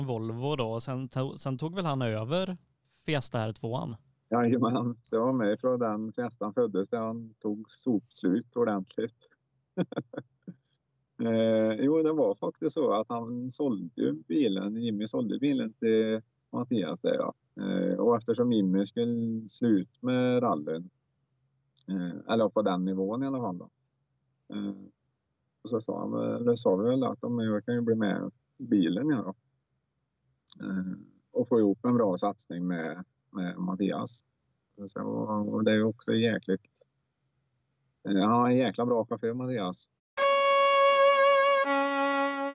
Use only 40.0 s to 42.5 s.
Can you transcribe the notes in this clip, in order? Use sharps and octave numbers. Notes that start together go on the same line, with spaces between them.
C#5
C#4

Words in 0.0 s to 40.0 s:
en Volvo då. Sen, sen tog väl han över Fiesta R2an? Jajamän, så jag var med från den Fiestan föddes där han tog sopslut ordentligt. eh, jo, det var faktiskt så att han sålde bilen, Jimmy sålde bilen till Mattias där ja. Eh, och eftersom Jimmy skulle sluta med rallyn, eh, eller på den nivån i alla fall då. Eh, och så sa, han, eller sa vi väl att jag kan ju bli med bilen ja då. Och få ihop en bra satsning med, med Mattias. Så, och det är också jäkligt... Han har en jäkla bra chaufför Mattias